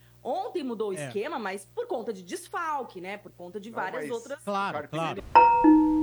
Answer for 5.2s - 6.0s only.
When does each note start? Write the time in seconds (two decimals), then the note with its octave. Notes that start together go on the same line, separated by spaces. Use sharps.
5.35 B4 A#5
5.64 D#4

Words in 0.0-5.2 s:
Ontem mudou o É. esquema, mas por conta de desfalque, né? Por conta de Não, várias mas outras Claro, Carpini, claro.